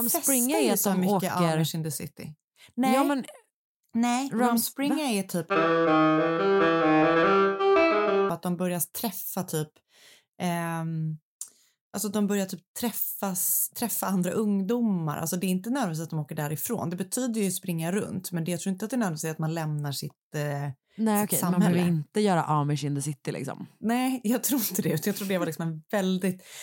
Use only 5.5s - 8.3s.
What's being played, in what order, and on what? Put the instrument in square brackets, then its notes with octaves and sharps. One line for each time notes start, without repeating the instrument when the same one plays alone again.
[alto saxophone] G3
E3
D#3
E3
G3
E3
D#3
E3
E3
G3
G4
E4
G#3
G3